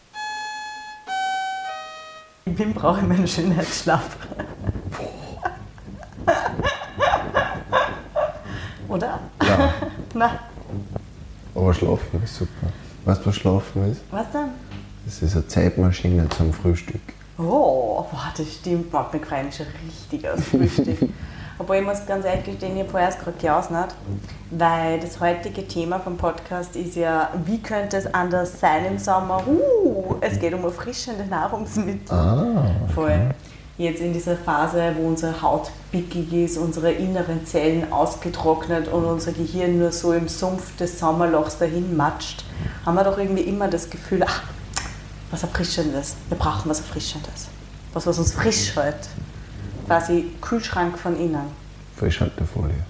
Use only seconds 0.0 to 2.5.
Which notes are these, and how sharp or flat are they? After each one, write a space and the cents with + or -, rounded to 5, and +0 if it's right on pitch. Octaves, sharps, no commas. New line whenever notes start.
G#5 +45
G5 -45
D#5 +20